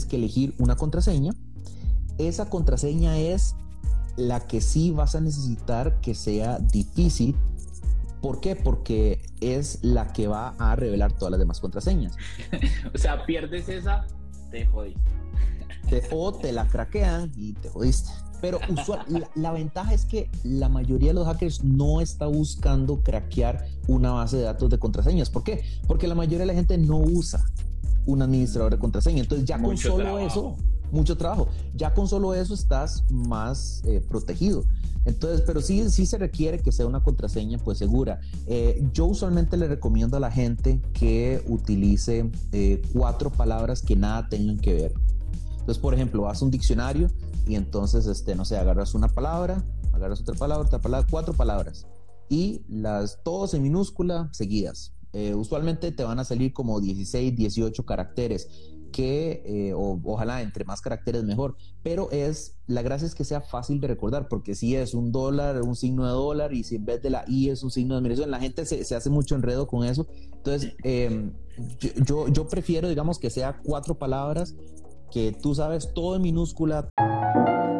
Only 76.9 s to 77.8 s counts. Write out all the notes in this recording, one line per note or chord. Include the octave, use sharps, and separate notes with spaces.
A2 G#5
F#5
F3 B3 D4
F5